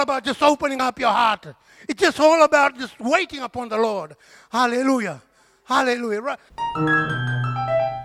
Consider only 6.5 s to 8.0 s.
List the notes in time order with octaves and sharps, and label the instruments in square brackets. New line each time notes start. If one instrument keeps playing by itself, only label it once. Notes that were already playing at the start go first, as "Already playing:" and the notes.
[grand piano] A#5
[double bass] D#3 [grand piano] E6
[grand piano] G#6
E6
G6
[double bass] B2 [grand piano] G6
[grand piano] G6
E6
G5
E5
G5